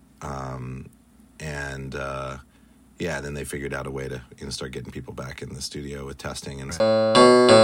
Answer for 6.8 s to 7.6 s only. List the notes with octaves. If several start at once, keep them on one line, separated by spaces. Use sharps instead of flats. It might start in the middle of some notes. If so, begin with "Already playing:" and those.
Already playing: A2
B2
A2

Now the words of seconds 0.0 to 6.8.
um, and uh, yeah, then they figured out a way to you know start getting people back in the studio with testing and Right.